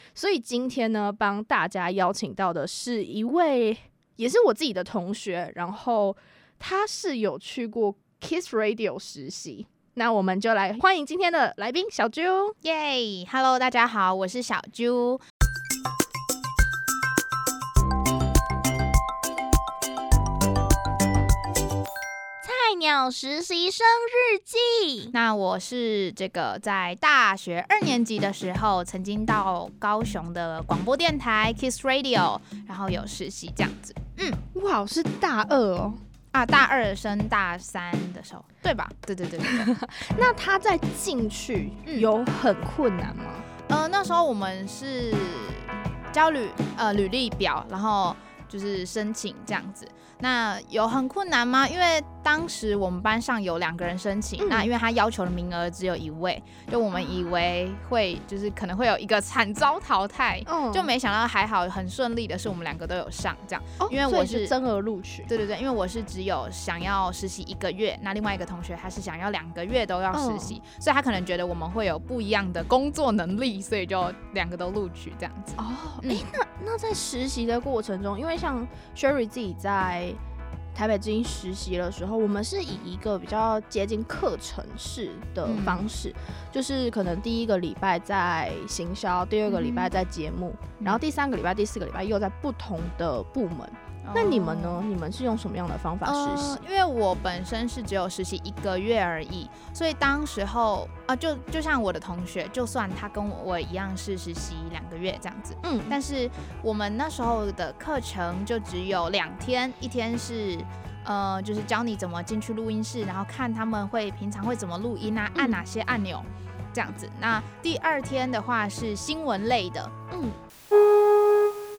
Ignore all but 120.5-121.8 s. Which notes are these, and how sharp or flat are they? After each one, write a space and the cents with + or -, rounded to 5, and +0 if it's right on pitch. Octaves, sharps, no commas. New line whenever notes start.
G#4 +0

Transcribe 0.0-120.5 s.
所以今天呢，帮大家邀请到的是一位，也是我自己的同学，然后 他是有去过 Kiss Radio 实习。那我们就来欢迎今天的来宾小啾，耶，Hello，大家好，我是小啾。鸟实习生日记。那我是这个在大学二年级的时候，曾经到高雄的广播电台 Kiss Radio，然后有实习这样子。嗯，哇，是大二哦，啊，大二升大三的时候，对吧？对对对对。那他在进去有很困难吗？嗯、呃，那时候我们是交履呃履历表，然后就是申请这样子。那有很困难吗？因为当时我们班上有两个人申请，嗯、那因为他要求的名额只有一位，就我们以为会就是可能会有一个惨遭淘汰，嗯、就没想到还好很顺利的是我们两个都有上这样。哦、因为我是增额录取。对对对，因为我是只有想要实习一个月，那另外一个同学他是想要两个月都要实习，嗯、所以他可能觉得我们会有不一样的工作能力，所以就两个都录取这样子。哦，哎、嗯，那那在实习的过程中，因为像 Sherry 自己在 台北之音实习的时候，我们是以一个比较接近课程式的方式，嗯、就是可能第一个礼拜在行销，第二个礼拜在节目，嗯、然后第三个礼拜、第四个礼拜又在不同的部门。那你们呢？你们是用什么样的方法实习？呃，因为我本身是只有实习一个月而已，所以当时候啊，呃，就就像我的同学，就算他跟我一样是实习两个月这样子，嗯，但是我们那时候的课程就只有两天，一天是呃，就是教你怎么进去录音室，然后看他们会平常会怎么录音啊，按哪些按钮这样子。那第二天的话是新闻类的，嗯。